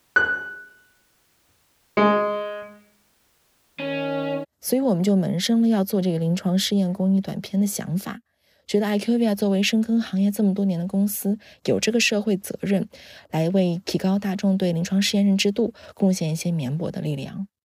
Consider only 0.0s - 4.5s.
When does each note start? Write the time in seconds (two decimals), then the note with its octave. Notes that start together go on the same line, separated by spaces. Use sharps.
0.16 F#6
1.97 G#3
3.80 D#3 C#4